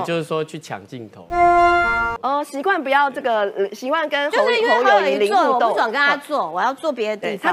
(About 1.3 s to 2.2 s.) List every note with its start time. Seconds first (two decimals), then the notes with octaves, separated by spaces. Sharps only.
1.31 F4 F5
1.57 F5
1.84 A#3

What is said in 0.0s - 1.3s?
就是说去抢镜头。